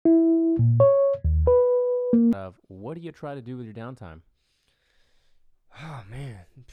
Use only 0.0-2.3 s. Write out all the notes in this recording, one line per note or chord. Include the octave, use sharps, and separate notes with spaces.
E4
A#2
C#5
D#2
B4
A#3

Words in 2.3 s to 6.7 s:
of. What do you try to do with your downtime? Oh man,